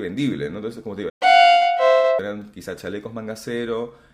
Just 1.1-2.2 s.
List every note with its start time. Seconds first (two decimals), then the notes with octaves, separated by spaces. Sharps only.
1.22 F5 F#5
1.78 C5 E5